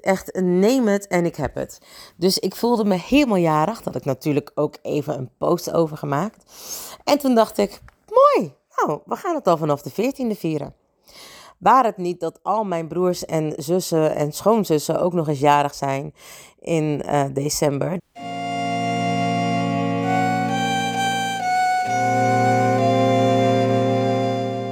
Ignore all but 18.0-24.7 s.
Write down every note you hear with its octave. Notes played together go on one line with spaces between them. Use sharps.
A#2 F3 A#3 C#4 F5
F#5
G5
G5
F#5
A#2 G3 C4 F#5
F5
F5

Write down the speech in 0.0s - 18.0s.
Echt, neem het en ik heb het. Dus ik voelde me helemaal jarig. Dat ik natuurlijk ook even een post over gemaakt. En toen dacht ik, mooi, nou, we gaan het al vanaf de 14e vieren. Waar het niet dat al mijn broers en zussen en schoonzussen ook nog eens jarig zijn in uh, december.